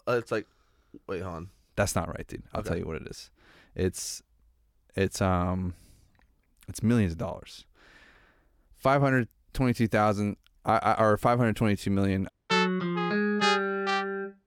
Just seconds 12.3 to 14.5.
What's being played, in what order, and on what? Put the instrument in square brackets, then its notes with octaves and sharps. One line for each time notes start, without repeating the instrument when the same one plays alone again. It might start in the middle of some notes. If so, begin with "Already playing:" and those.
[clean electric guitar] F#3 [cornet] A4
[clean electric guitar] F3
[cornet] G#4
[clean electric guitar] G#3
[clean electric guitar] G3 [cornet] G#4
[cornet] G4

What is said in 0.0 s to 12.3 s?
Uh, it's like. Wait, hold on. That's not right, dude. I'll Okay. tell you what it is. It's it's um it's millions of dollars. Five hundred twenty two thousand I, I or five hundred twenty two million.